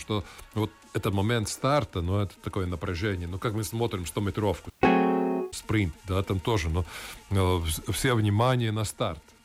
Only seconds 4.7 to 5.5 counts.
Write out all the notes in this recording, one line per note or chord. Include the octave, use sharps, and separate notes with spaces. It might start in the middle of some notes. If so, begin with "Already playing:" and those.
F#3 A3 C4 F#4 G#4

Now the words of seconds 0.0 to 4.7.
что вот это момент старта, но это такое напряжение. Ну, как мы смотрим 100-метровку,